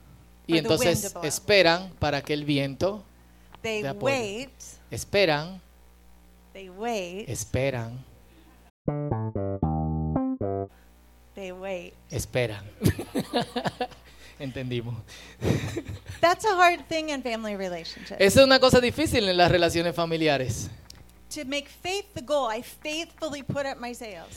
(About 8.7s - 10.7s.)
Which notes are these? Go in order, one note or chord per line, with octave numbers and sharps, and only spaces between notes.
D3
A2
G2
D#2
C4
G2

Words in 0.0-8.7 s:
Y entonces esperan para que el viento, they De apoyo. wait, esperan, they wait, esperan,